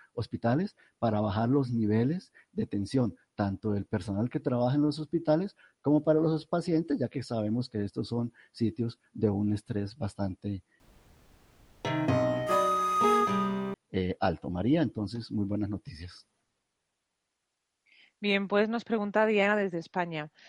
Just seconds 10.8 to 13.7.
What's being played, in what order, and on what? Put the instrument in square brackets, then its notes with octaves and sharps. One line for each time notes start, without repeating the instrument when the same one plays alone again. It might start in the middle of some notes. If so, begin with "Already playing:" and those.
[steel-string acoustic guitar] C3 D#3
[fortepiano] B1 C3 [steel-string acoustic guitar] D#5
[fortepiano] F#3 D5 B5 [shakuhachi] D#6
[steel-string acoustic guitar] A#3 G#4
C3 G3